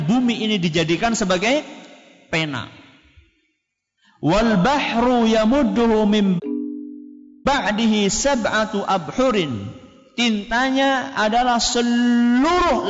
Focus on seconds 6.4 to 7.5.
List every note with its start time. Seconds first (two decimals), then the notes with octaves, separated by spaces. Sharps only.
6.42 B3 D4 G#4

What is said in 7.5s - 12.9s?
ba'dihi sab'atu abhurin. Tintanya adalah seluruh